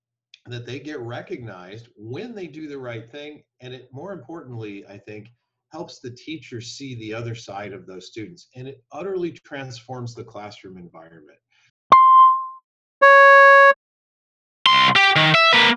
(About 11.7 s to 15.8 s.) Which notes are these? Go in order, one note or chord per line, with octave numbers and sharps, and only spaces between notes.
C6
C#5
C2 C6
G4
D#3
E5
A#3 B4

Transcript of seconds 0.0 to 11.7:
that they get recognized when they do the right thing. And it more importantly i think helps the teacher see the other side of those students. And it utterly transforms the classroom environment.